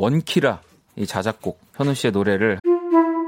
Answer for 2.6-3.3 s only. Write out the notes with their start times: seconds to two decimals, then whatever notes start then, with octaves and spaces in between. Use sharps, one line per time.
2.65 F4
2.91 E4